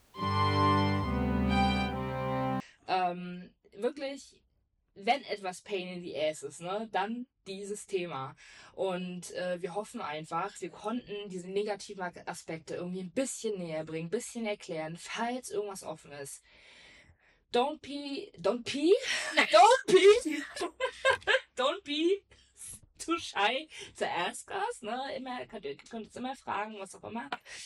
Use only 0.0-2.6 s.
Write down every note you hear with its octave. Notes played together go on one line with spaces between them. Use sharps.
G2 D3 G3 D4 C6
D2 C3 G3 B3
G5
C3 G3 C4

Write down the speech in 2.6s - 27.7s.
Ähm, wirklich, wenn etwas Pain in the Ass ist, ne, dann dieses Thema. Und äh, wir hoffen einfach, wir konnten diese negativen Aspekte irgendwie ein bisschen näher bringen, ein bisschen erklären, falls irgendwas offen ist. Don't pee, don't pee, don't pee, don't be too shy to ask us, ne? Immer, könnt ihr könnt uns immer fragen, was auch immer.